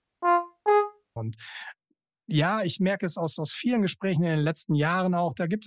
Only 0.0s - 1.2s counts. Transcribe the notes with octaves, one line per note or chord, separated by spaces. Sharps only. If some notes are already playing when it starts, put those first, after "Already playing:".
F4
G#4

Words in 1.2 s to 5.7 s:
Und ja, ich merke es aus, aus vielen Gesprächen in den letzten Jahren auch, da gibt